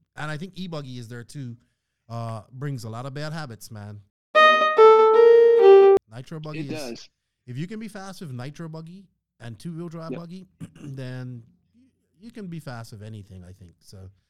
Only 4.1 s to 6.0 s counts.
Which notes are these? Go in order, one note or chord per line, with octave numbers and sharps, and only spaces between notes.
D#5
A4
A#4
G4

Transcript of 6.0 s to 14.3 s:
Nitro buggy It is, does. if you can be fast with nitro buggy and two wheel drive Yep. buggy, then you, can be fast with anything. I think so.